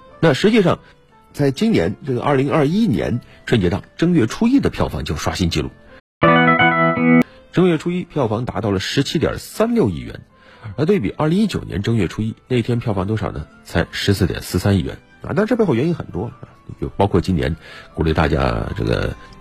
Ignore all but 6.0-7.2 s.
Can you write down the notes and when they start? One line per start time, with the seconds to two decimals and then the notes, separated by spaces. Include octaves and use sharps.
6.23 E3 B3 D5
6.36 F#5
6.47 E5
6.59 E3 B3 F#5
6.71 E5
6.97 E3 B3